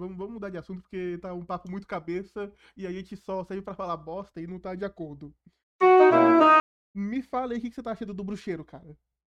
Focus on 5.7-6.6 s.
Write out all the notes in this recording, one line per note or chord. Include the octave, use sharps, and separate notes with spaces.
F#4
D#4
B2 A#3 C#4 E4
D#4